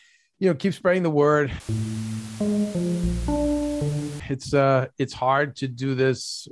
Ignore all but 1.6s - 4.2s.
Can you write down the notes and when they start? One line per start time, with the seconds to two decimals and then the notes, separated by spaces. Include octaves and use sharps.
1.69 A2
2.41 G#3
2.75 F3
3.04 A#1
3.28 D4
3.81 D3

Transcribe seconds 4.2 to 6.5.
It's uh it's hard to do this.